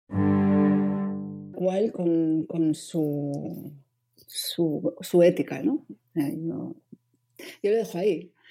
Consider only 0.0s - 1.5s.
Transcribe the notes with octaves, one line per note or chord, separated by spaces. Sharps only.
G2 D3